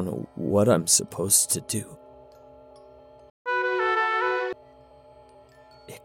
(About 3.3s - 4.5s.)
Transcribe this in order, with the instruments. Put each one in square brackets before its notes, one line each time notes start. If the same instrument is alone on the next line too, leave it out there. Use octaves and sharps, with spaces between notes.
[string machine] F#4 [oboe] B4
[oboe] B4
A4
A4
B4